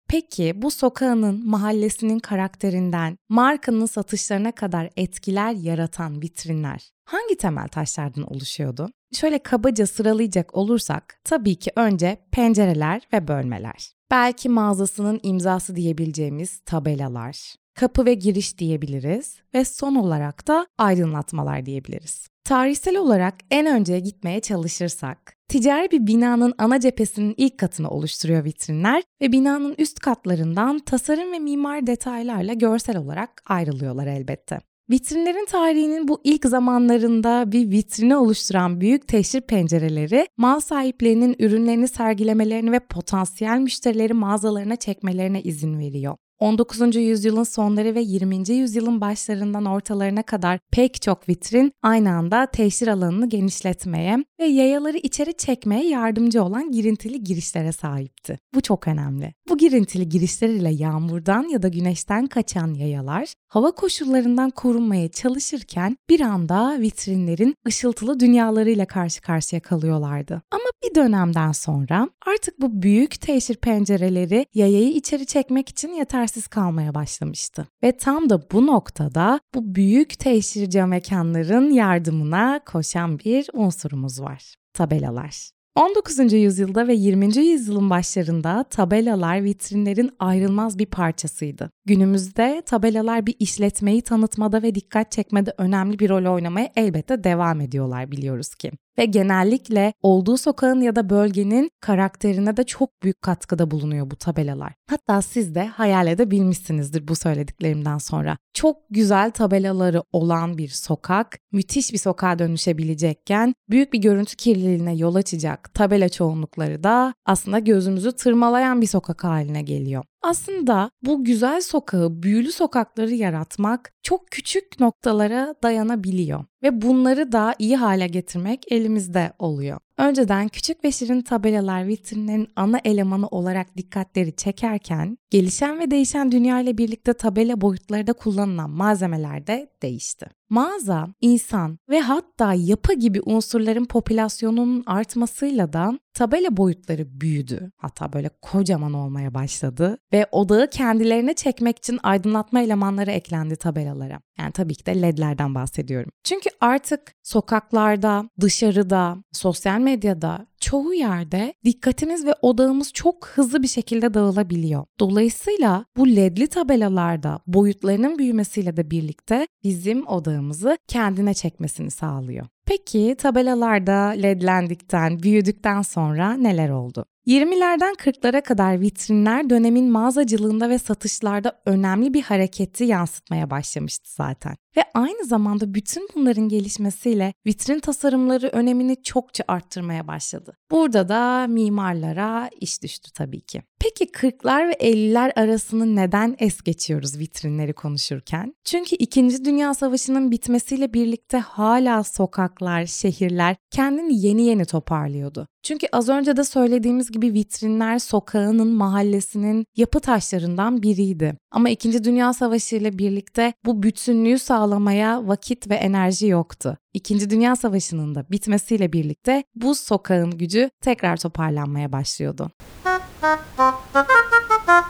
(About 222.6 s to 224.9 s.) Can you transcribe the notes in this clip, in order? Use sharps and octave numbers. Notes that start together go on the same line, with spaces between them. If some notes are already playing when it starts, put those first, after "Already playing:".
F#4
D#4
C4
C#4
C5
A#4
A#4
A4
F4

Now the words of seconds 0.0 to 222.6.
Peki bu sokağının, mahallesinin karakterinden markanın satışlarına kadar etkiler yaratan vitrinler hangi temel taşlardan oluşuyordu? Şöyle kabaca sıralayacak olursak tabii ki önce pencereler ve bölmeler. Belki mağazasının imzası diyebileceğimiz tabelalar, kapı ve giriş diyebiliriz ve son olarak da aydınlatmalar diyebiliriz. Tarihsel olarak en önceye gitmeye çalışırsak, ticari bir binanın ana cephesinin ilk katını oluşturuyor vitrinler ve binanın üst katlarından tasarım ve mimar detaylarla görsel olarak ayrılıyorlar elbette. Vitrinlerin tarihinin bu ilk zamanlarında bir vitrini oluşturan büyük teşhir pencereleri mal sahiplerinin ürünlerini sergilemelerini ve potansiyel müşterileri mağazalarına çekmelerine izin veriyor. 19. yüzyılın sonları ve 20. yüzyılın başlarından ortalarına kadar pek çok vitrin aynı anda teşhir alanını genişletmeye ve yayaları içeri çekmeye yardımcı olan girintili girişlere sahipti. Bu çok önemli. Bu girintili girişler ile yağmurdan ya da güneşten kaçan yayalar hava koşullarından korunmaya çalışırken bir anda vitrinlerin ışıltılı dünyalarıyla karşı karşıya kalıyorlardı. Ama bir dönemden sonra artık bu büyük teşhir pencereleri yayayı içeri çekmek için yetersiz kalmaya başlamıştı. Ve tam da bu noktada bu büyük teşhir mekanların yardımına koşan bir unsurumuz var. Tabelalar. 19. yüzyılda ve 20. yüzyılın başlarında tabelalar vitrinlerin ayrılmaz bir parçasıydı. Günümüzde tabelalar bir işletmeyi tanıtmada ve dikkat çekmede önemli bir rol oynamaya elbette devam ediyorlar biliyoruz ki ve genellikle olduğu sokağın ya da bölgenin karakterine de çok büyük katkıda bulunuyor bu tabelalar. Hatta siz de hayal edebilmişsinizdir bu söylediklerimden sonra. Çok güzel tabelaları olan bir sokak, müthiş bir sokağa dönüşebilecekken büyük bir görüntü kirliliğine yol açacak tabela çoğunlukları da aslında gözümüzü tırmalayan bir sokak haline geliyor. Aslında bu güzel sokağı, büyülü sokakları yaratmak çok küçük noktalara dayanabiliyor ve bunları da iyi hale getirmek elimizde oluyor. Önceden küçük ve şirin tabelalar vitrinlerin ana elemanı olarak dikkatleri çekerken, gelişen ve değişen dünya ile birlikte tabela boyutları da kullanılan malzemeler de değişti. Mağaza, insan ve hatta yapı gibi unsurların popülasyonunun artmasıyla da tabela boyutları büyüdü. Hatta böyle kocaman olmaya başladı ve odağı kendilerine çekmek için aydınlatma elemanları eklendi tabelalara. Yani tabii ki de ledlerden bahsediyorum. Çünkü artık sokaklarda, dışarıda, sosyal medyada çoğu yerde dikkatimiz ve odağımız çok hızlı bir şekilde dağılabiliyor. Dolayısıyla bu ledli tabelalarda boyutlarının büyümesiyle de birlikte bizim odağımızı kendine çekmesini sağlıyor. Peki tabelalarda ledlendikten, büyüdükten sonra neler oldu? 20'lerden 40'lara kadar vitrinler dönemin mağazacılığında ve satışlarda önemli bir hareketi yansıtmaya başlamıştı zaten. Ve aynı zamanda bütün bunların gelişmesiyle vitrin tasarımları önemini çokça arttırmaya başladı. Burada da mimarlara iş düştü tabii ki. Peki 40'lar ve 50'ler arasını neden es geçiyoruz vitrinleri konuşurken? Çünkü 2. Dünya Savaşı'nın bitmesiyle birlikte hala sokaklar, şehirler kendini yeni yeni toparlıyordu. Çünkü az önce de söylediğimiz gibi vitrinler sokağının, mahallesinin yapı taşlarından biriydi. Ama 2. Dünya Savaşı ile birlikte bu bütünlüğü sağlamaya vakit ve enerji yoktu. İkinci Dünya Savaşı'nın da bitmesiyle birlikte bu sokağın gücü tekrar toparlanmaya başlıyordu.